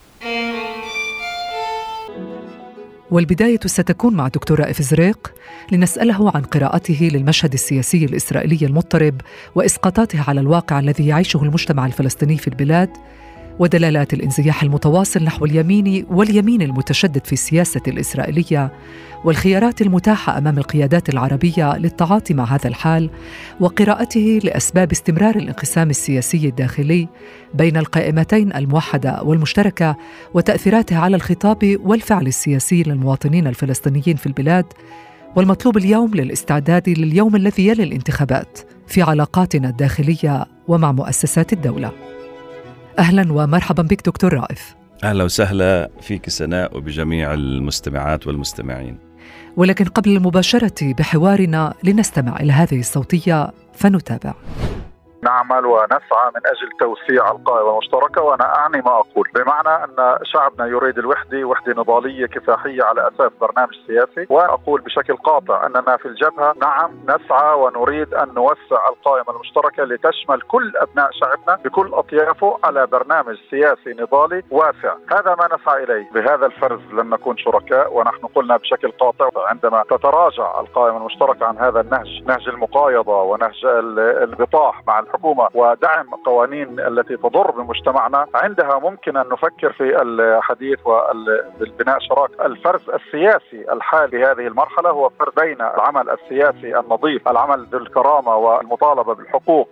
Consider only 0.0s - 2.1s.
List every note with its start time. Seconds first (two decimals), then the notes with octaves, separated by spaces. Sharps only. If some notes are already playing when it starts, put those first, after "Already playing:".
0.22 A#3
0.54 A3
0.86 D6
1.20 F5
1.51 A4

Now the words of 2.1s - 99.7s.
والبداية ستكون مع دكتور رائف زريق لنسأله عن قراءته للمشهد السياسي الإسرائيلي المضطرب وإسقاطاته على الواقع الذي يعيشه المجتمع الفلسطيني في البلاد ودلالات الانزياح المتواصل نحو اليمين واليمين المتشدد في السياسة الإسرائيلية والخيارات المتاحة أمام القيادات العربية للتعاطي مع هذا الحال وقراءته لأسباب استمرار الانقسام السياسي الداخلي بين القائمتين الموحدة والمشتركة وتأثيراته على الخطاب والفعل السياسي للمواطنين الفلسطينيين في البلاد والمطلوب اليوم للاستعداد لليوم الذي يلي الانتخابات في علاقاتنا الداخلية ومع مؤسسات الدولة. أهلا ومرحبا بك دكتور رائف. أهلا وسهلا فيك سناء وبجميع المستمعات والمستمعين. ولكن قبل المباشرة بحوارنا لنستمع إلى هذه الصوتية فنتابع. نعمل ونسعى من أجل توسيع القائمه المشتركة وأنا أعني ما أقول. بمعنى أن شعبنا يريد الوحدة وحدة نضالية كفاحية على أساس برنامج سياسي. وأقول بشكل قاطع أننا في الجبهة نعم نسعى ونريد أن نوسع القائمه المشتركة لتشمل كل أبناء شعبنا بكل أطيافه على برنامج سياسي نضالي واسع. هذا ما نسعى إليه. بهذا الفرز لن نكون شركاء ونحن قلنا بشكل قاطع عندما تتراجع القائمه المشتركة عن هذا النهج نهج المقايضة ونهج البطاح مع الحكومة ودعم قوانين التي تضر بمجتمعنا. عندها ممكن أن نفكر في الحديث بالبناء شراك. الفرز السياسي الحالي هذه المرحلة هو فرز بين العمل السياسي النظيف العمل بالكرامة والمطالبة بالحقوق